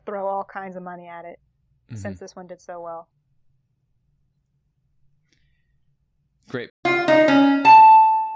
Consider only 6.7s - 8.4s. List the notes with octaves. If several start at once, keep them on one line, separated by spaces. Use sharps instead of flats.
F4
D#4
C#4
A5